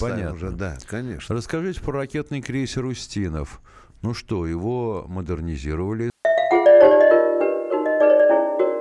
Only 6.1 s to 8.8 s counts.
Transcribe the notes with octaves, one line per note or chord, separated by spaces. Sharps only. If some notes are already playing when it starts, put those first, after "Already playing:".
E5
F5
F4 G#4 C5 F#5
D5
D#4 G4 C5 C#5
D5
D#5
F4 A#4 C#5
D4 G4 B4
D#4 F#4 A#4 C#5
D#5
D#4 G#4 B4 D5
C#5
D5
C#4 E4 G#4 C#5
F#4 A#4 C#5